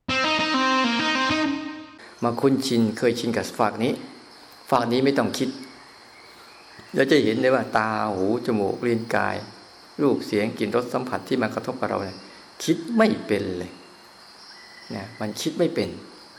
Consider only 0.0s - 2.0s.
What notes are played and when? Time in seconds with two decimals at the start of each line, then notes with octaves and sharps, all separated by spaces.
0.10 C4
0.24 D#4
0.40 D#4
0.54 C4
0.84 A#3
0.99 D#4
1.15 C4
1.31 D#4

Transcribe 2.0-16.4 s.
มาคุ้นชินเคยชินกับฝากนี้ฝากนี้ไม่ต้องคิดเราจะเห็นได้ว่าตาหูจมูกลิ้นกายรูปเสียงกลิ่นรสสัมผัสที่มากระทบกับเราเนี่ยคิดไม่เป็นเลยนะมันคิดไม่เป็น